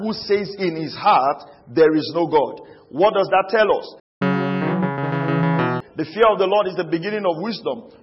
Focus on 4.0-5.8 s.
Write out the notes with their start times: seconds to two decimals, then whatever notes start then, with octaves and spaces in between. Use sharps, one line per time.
4.21 C#3 F#3
4.61 D#3
4.67 E3
4.82 C#3
4.98 C#3
5.03 D#3
5.12 C#3 E3
5.28 C#3
5.43 C#3
5.59 B2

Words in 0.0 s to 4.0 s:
who says in his heart, there is no God. What does that tell us?